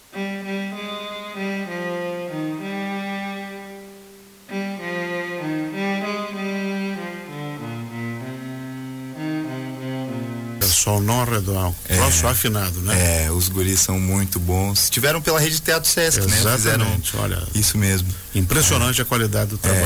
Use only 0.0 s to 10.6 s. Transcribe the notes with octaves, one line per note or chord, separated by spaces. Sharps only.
G3
G3
G#3
G3
F3
D#3
G3
G3
F3
D#3
G3
G#3
G3
F3
D3
A#2
A#2
C3
D#3
C3
C3
A#2